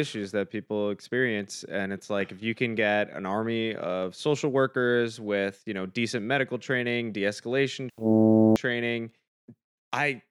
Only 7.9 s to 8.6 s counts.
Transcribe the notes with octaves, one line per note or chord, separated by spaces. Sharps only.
A2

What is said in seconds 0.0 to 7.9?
issues that people experience, and it's like if you can get an army of social workers with you know decent medical training, de-escalation